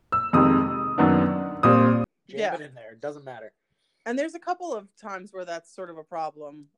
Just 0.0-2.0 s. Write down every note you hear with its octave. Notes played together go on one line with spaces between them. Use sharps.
E6
F2 C3 D#3 G#3 D#6
F#2 D#3 F#3 B3 D4
A#2 G3 C4 D#6